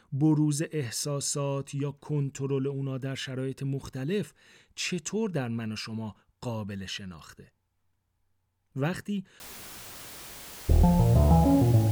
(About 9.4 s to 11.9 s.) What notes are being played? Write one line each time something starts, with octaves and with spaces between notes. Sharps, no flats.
D#1
F3
A#2
D2
E3
C#4
A#2
A2